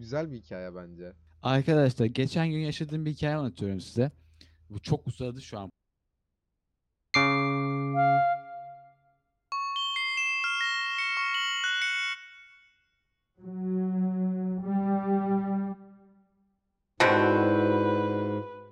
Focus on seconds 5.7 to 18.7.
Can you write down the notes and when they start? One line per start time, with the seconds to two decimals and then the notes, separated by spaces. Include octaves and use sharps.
7.14 C#3 D6 C7
7.95 F5
9.52 C#6
9.76 G7
9.96 C7
10.17 E7
10.44 F6
10.61 A#6
10.98 C#7
11.17 C#6
11.34 F#7
11.64 F#6
11.82 C#7
13.40 F#3
14.62 G3
17.00 G#2 B2 D3 C4 E4 F#4 G4 B4